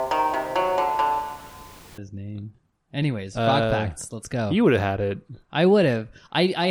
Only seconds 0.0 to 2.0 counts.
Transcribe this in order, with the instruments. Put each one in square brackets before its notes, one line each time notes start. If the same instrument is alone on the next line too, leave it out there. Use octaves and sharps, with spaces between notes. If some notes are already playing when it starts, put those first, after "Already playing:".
Already playing: [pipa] C3
D#3
C3
F#3
D3
D3